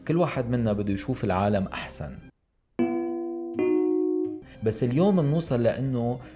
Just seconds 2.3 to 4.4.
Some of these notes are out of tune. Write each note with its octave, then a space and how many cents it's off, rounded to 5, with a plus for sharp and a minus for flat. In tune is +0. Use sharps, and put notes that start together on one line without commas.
B3 +0 F4 -45
D#4 -5 F#4 -20